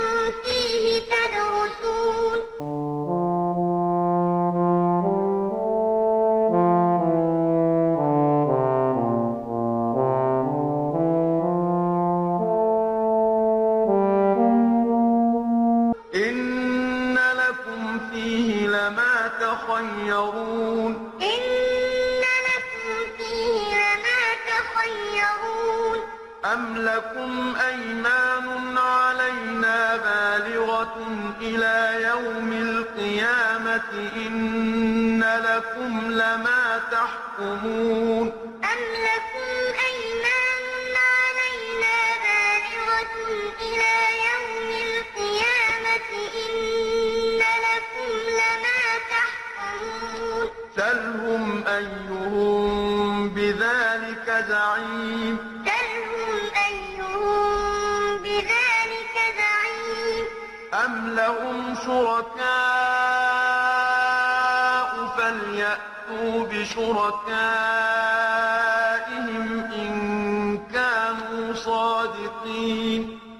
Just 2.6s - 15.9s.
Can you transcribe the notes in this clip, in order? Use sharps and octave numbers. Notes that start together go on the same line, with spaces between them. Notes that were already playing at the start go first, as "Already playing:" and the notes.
Already playing: D3
F3
F3
F3
G3
A3
F3
E3
D3
C3
A#2
A#2
C3
D3
E3
F3
A3
G3
A#3
A#3
A#3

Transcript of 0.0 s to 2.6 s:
فيه تدرسون